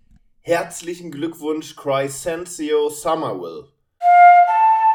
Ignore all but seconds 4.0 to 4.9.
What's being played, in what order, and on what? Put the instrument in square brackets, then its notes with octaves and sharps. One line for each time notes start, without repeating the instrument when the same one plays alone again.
[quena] F5
A5